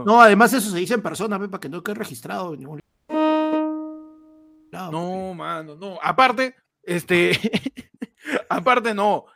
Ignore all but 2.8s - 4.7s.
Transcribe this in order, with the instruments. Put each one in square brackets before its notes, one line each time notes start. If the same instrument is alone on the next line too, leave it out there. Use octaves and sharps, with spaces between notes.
[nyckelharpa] D#4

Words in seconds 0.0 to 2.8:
No, además eso se dice en persona, pe, para que no quede registrado en ningún